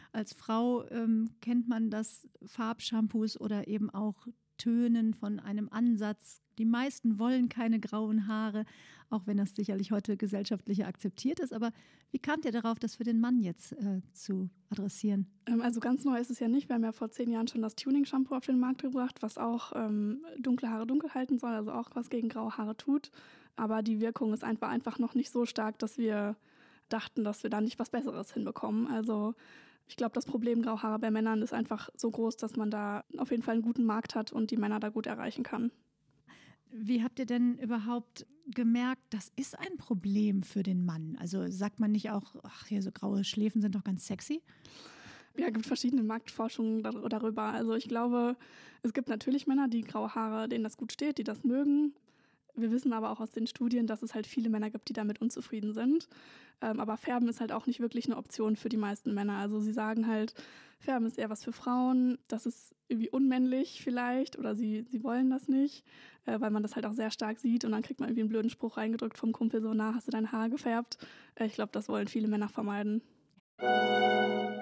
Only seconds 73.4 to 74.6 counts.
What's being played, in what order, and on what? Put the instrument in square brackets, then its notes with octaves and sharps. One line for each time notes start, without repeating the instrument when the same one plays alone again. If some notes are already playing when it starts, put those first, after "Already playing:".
[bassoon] B2 [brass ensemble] G#3 A3 D#4 [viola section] F#5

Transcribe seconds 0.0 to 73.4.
als Frau ähm, kennt man das Farbshampoos oder eben auch Tönen von einem Ansatz die meisten wollen keine grauen Haare, auch wenn das sicherlich heute gesellschaftlich akzeptiert ist. Aber wie kamt ihr darauf, das für den Mann jetzt äh, zu adressieren? Ähm, also ganz neu ist es ja nicht. Wir haben ja vor zehn Jahren schon das Tuning-Shampoo auf den Markt gebracht, was auch ähm, dunkle Haare dunkel halten soll, also auch was gegen graue Haare tut. Aber die Wirkung ist einfach, einfach noch nicht so stark, dass wir dachten, dass wir da nicht was Besseres hinbekommen. Also ich glaube, das Problem Grauhaare bei Männern ist einfach so groß, dass man da auf jeden Fall einen guten Markt hat und die Männer da gut erreichen kann. Wie habt ihr denn überhaupt gemerkt, das ist ein Problem für den Mann? Also sagt man nicht auch, ach, hier so graue Schläfen sind doch ganz sexy? Ja, es gibt verschiedene Marktforschungen darüber. Also ich glaube, es gibt natürlich Männer, die graue Haare, denen das gut steht, die das mögen. Wir wissen aber auch aus den Studien, dass es halt viele Männer gibt, die damit unzufrieden sind. Ähm, aber Färben ist halt auch nicht wirklich eine Option für die meisten Männer. Also sie sagen halt, Färben ist eher was für Frauen, das ist irgendwie unmännlich vielleicht oder sie, sie wollen das nicht, äh, weil man das halt auch sehr stark sieht und dann kriegt man irgendwie einen blöden Spruch reingedrückt vom Kumpel so, na, hast du dein Haar gefärbt? Äh, ich glaube, das wollen viele Männer vermeiden.